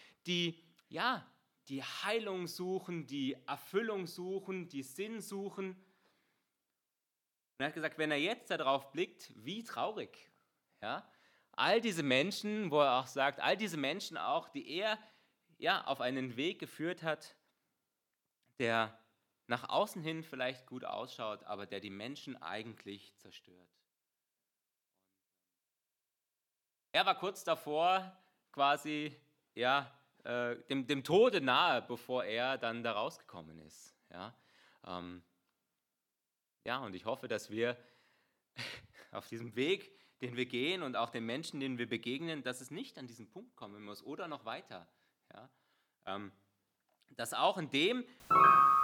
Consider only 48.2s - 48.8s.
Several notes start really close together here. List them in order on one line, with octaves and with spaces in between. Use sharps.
E6 C#6 D#6 G6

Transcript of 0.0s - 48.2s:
die, ja, die Heilung suchen, die Erfüllung suchen, die Sinn suchen. Und er hat gesagt, wenn er jetzt darauf blickt, wie traurig. Ja? All diese Menschen, wo er auch sagt, all diese Menschen auch, die er ja, auf einen Weg geführt hat, der nach außen hin vielleicht gut ausschaut, aber der die Menschen eigentlich zerstört. Er war kurz davor, quasi ja, äh, dem, dem Tode nahe, bevor er dann da rausgekommen ist. Ja, ähm, ja und ich hoffe, dass wir auf diesem Weg, den wir gehen und auch den Menschen, denen wir begegnen, dass es nicht an diesen Punkt kommen muss oder noch weiter. Ja? Ähm, dass auch in dem,